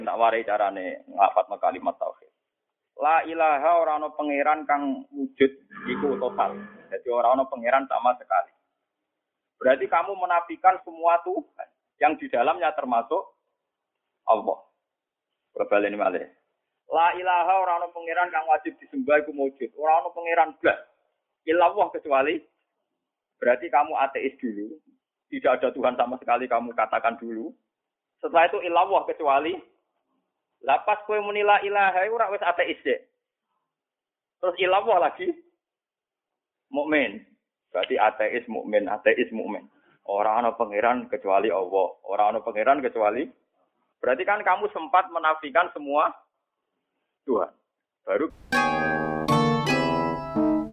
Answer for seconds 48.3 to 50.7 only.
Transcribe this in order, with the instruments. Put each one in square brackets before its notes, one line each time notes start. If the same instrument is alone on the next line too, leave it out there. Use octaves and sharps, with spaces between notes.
[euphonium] D#2 [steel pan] B3 [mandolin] G#4 C#5 G5
[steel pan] D3 E3 D4 [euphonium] A#3 [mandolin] A4 C#6
[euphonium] E2 [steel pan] C4 G4 [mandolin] E5 G#5 B5
[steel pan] A3 [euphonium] D#4